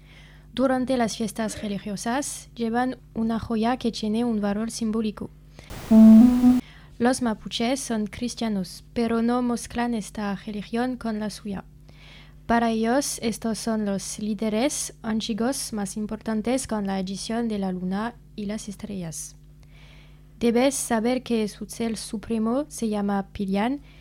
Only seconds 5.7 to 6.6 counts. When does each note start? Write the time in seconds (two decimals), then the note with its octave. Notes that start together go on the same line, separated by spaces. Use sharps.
5.91 A3
6.21 B3
6.42 B3